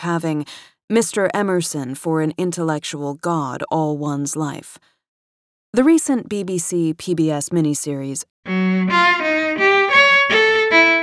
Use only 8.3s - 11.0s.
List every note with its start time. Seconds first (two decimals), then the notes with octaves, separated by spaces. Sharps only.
8.46 F#3
8.91 F4
9.23 D#4
9.59 G4
9.92 C#5
10.30 A4
10.71 E4